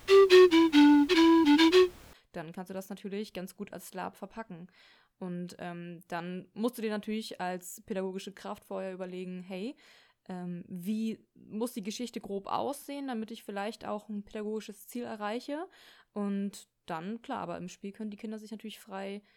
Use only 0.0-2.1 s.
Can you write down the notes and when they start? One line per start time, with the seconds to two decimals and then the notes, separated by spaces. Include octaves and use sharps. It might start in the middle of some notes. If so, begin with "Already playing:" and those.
0.09 G4
0.30 F#4
0.51 E4
0.72 D4
1.09 F#4
1.15 E4
1.45 D4
1.58 E4
1.72 F#4